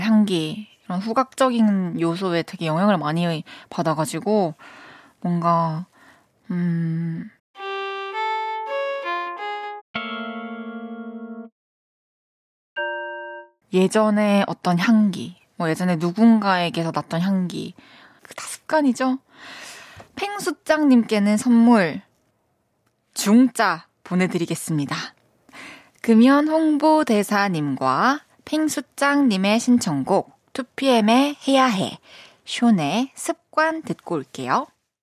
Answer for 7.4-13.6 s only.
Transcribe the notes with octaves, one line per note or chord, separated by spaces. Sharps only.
G4
A4
C#5
F4
G#4
A3 A#3 C#5 E5 F5
F4 D5 A#5 G6 F7